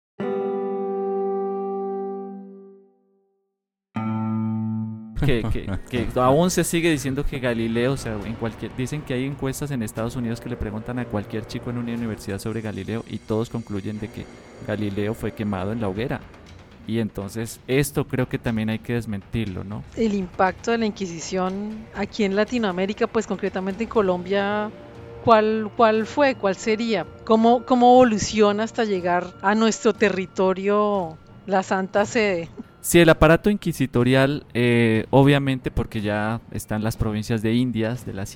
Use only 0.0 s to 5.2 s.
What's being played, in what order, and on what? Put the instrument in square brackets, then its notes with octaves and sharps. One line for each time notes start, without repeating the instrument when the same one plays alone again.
[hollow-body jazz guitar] G3 G#3 B3 [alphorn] G4
[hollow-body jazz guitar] A2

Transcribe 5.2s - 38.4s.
que, que, aún se sigue diciendo que Galileo, o sea, en cualquier, dicen que hay encuestas en Estados Unidos que le preguntan a cualquier chico en una universidad sobre Galileo y todos concluyen de que Galileo fue quemado en la hoguera. Y entonces esto creo que también hay que desmentirlo, ¿no? El impacto de la Inquisición aquí en Latinoamérica, pues concretamente en Colombia, ¿cuál, cuál fue? ¿Cuál sería? ¿Cómo, ¿Cómo evoluciona hasta llegar a nuestro territorio la Santa Sede? Sí, el aparato inquisitorial, eh, obviamente porque ya están las provincias de Indias, de las